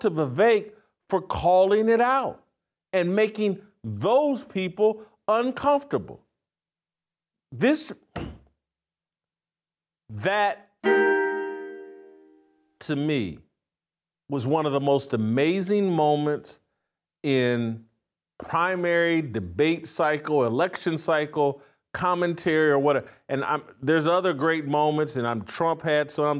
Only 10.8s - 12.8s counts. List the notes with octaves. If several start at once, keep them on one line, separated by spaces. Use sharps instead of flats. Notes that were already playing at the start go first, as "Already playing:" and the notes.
D#4 F4 G4 A#4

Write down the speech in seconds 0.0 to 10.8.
to Vivek for calling it out and making those people uncomfortable. This, that